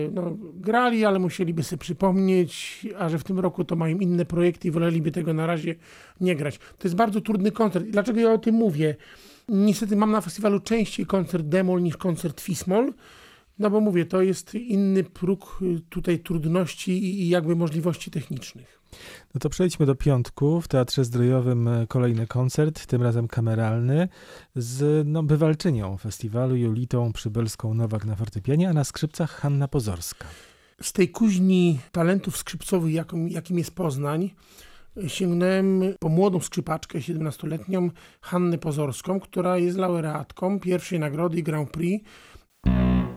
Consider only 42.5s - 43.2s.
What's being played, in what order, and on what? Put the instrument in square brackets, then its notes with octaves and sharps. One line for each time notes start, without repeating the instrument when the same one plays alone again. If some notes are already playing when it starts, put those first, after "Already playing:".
[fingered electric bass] B1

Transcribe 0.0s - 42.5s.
no, grali, ale musieliby sobie przypomnieć, a że w tym roku to mają inne projekty i woleliby tego na razie nie grać. To jest bardzo trudny koncert. Dlaczego ja o tym mówię? Niestety mam na festiwalu częściej koncert Demol niż koncert Fismol, no bo mówię, to jest inny próg y, tutaj trudności i jakby możliwości technicznych. No to przejdźmy do piątku. W Teatrze Zdrojowym e, kolejny koncert, tym razem kameralny, z no, bywalczynią festiwalu Julitą Przybylską Nowak na fortepianie, a na skrzypcach Hanna Pozorska. Z tej kuźni talentów skrzypcowych, jakim, jakim jest Poznań, sięgnąłem po młodą skrzypaczkę, 17-letnią Hannę Pozorską, która jest laureatką pierwszej nagrody Grand Prix